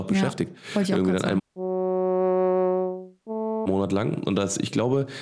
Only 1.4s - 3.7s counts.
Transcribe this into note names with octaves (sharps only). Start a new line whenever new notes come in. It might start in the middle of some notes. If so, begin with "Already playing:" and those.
F#3
A3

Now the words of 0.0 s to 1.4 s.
beschäftigt. auch Irgendwie dann einen.